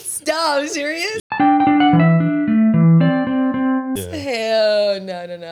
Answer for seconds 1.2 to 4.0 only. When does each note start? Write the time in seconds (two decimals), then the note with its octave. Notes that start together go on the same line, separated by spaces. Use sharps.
1.32 A5
1.40 D4 G5
1.60 G5
1.67 D4
1.80 F#5
1.93 E3
2.00 E5
2.20 D4
2.48 A3
2.74 E3
3.00 C4 D5
3.27 C4
3.54 C4